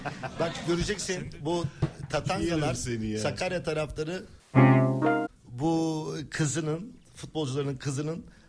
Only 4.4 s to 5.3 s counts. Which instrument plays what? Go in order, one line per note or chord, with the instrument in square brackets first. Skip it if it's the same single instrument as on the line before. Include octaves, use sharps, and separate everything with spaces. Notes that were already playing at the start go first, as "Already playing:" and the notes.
[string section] C3 [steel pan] G#3 C#4 F4
[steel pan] D#4 A#4 F5